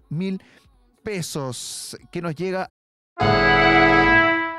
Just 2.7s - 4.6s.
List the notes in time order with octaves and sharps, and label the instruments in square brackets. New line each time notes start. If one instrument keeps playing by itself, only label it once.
[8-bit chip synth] G1 A2 G#4 [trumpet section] E4 [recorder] F#5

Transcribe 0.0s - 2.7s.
mil pesos que nos llega